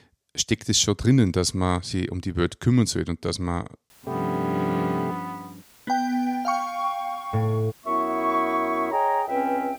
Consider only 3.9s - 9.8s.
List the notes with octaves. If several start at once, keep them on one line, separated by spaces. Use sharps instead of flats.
G2 C3 F3 A3 B3 C#4 G4
B3 G5
F5 G5 C#6
A2
F#2 B3 E4 E5 C#6
G#4 C#5 D#5 G5 A#5
C#2 C4 C#4 B4 E5 G5